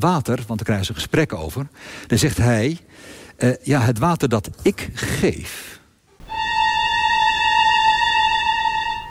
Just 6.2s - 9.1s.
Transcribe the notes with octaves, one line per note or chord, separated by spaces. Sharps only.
A5 A#5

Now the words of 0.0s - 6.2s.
water, want daar krijgen ze gesprekken over. Dan zegt hij, uh, ja, het water dat ik geef,